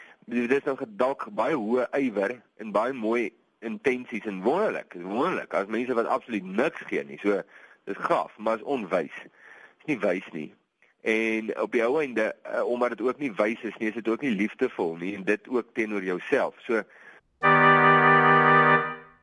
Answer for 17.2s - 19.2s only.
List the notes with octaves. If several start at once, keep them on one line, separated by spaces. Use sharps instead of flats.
D#3 B3 G4 D5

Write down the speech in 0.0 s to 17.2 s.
dit is nou dalk baie hoë ywer en baie mooi intensies en wonderlik, wonderlik as mense wat absoluut niks gee nie. So dis gaaf, maar is onwys. Is nie wys nie. En op die ou einde uh, omdat dit ook nie wys is nie, is dit ook nie liefdevol nie en dit ook teenoor jouself. So